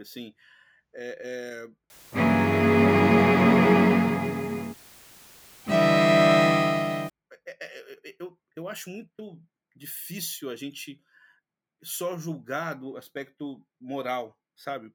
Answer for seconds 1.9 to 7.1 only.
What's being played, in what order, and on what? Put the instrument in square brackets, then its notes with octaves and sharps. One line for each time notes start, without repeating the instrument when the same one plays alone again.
[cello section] G2 C#3 E3 F#3 A#3 G#4
[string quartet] D3 E3 G3 D#5 E5 G5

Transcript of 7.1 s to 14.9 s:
é, é, é, eu, eu acho muito difícil a gente só julgar do aspecto moral, sabe?